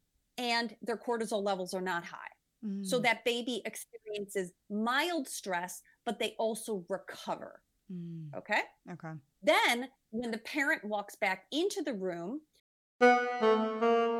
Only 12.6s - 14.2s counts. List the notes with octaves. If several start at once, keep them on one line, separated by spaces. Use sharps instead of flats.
B3
A3
A#3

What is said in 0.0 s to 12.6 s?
and their cortisol levels are not high. So Mm. that baby experiences mild stress, but they also recover. Mm. Okay. Okay. Then when the parent walks back into the room,